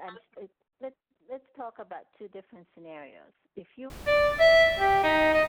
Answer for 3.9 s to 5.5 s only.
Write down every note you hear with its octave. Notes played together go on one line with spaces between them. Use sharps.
D5
E5
G4
D#4
D#5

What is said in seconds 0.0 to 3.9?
I'm, let's talk about two different scenarios. If you